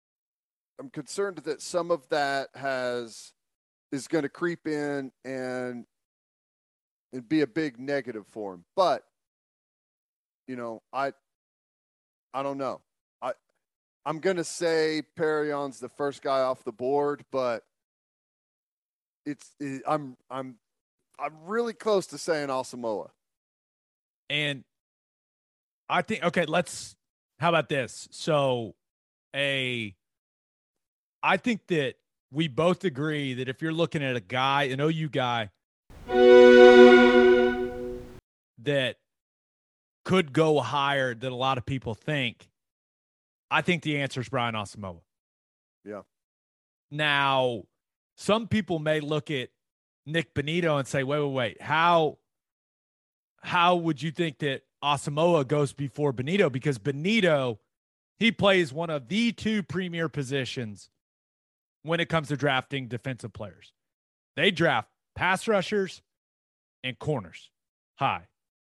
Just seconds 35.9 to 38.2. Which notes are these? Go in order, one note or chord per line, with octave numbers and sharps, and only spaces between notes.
B3 F#4 B4 F#5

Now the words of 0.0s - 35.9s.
I'm concerned that some of that has, is going to creep in and, and be a big negative for him. But, you know, I, I don't know. I I'm gonna say Perrion's the first guy off the board, but it's it, I'm I'm I'm really close to saying Asamoah. And I think okay, let's how about this? So a I think that we both agree that if you're looking at a guy, an OU guy